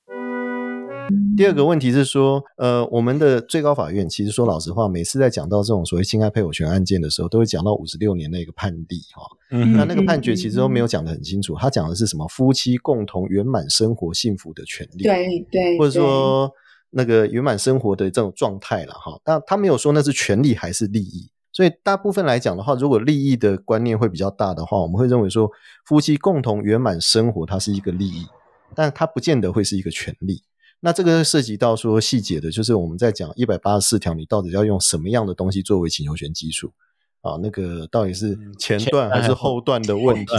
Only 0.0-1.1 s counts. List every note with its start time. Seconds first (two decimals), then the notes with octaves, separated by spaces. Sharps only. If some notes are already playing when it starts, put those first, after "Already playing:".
0.09 G3 B3 B4
0.48 G3
0.87 B2 C#4 C#5